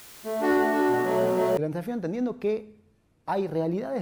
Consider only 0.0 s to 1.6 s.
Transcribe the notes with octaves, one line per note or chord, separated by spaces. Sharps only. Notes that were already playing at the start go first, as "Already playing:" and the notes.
A3
D4 F#4
A3
D4 F#4
B2
F#3 A3
B2
F#3 A3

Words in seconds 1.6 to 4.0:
gran desafío, entendiendo que hay realidades